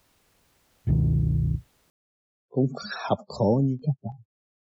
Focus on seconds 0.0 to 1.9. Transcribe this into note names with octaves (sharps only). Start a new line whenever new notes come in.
G1 C#2 B2 D#3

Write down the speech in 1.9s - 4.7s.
cũng học khổ như các bạn.